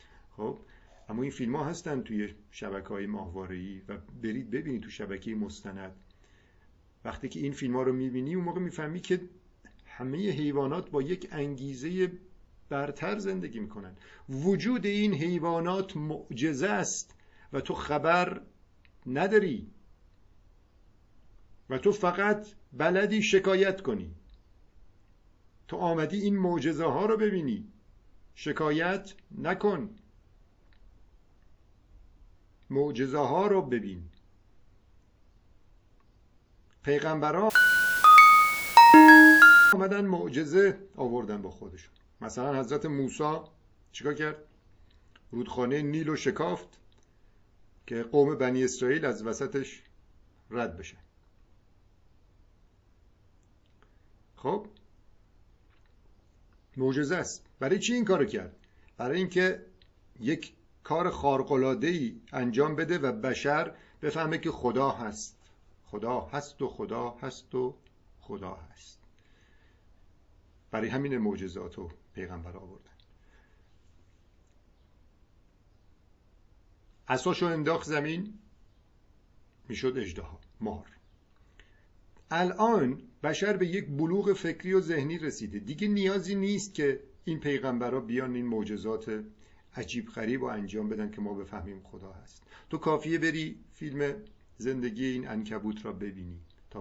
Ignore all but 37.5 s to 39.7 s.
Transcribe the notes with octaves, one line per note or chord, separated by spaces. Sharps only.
F#6
D#6
C#7
A#5
D#4
G#6
F6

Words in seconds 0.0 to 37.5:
خب اما این فیلم ها هستن توی شبکه های ماهواره‌ای و برید ببینید تو شبکه مستند. وقتی که این فیلم ها رو می‌بینی اون موقع می‌فهمی که همه حیوانات با یک انگیزه برتر زندگی می‌کنن. وجود این حیوانات معجزه است و تو خبر نداری. و تو فقط بلدی شکایت کنی. تو آمدی این معجزه ها رو ببینی. شکایت نکن. معجزه ها رو ببین. پیغمبرها